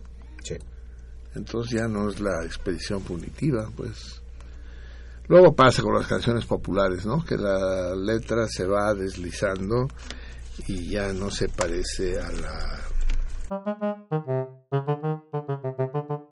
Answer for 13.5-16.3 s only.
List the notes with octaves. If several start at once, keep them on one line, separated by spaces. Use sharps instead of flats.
G3
G#3
G#3
D#3
C3
C#3
D3
D#3
D3
C#3
C3
C3
D3
D3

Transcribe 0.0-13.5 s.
Sí. entonces ya no es la expedición punitiva, pues. Luego pasa con las canciones populares, ¿no? Que la letra se va deslizando y ya no se parece a la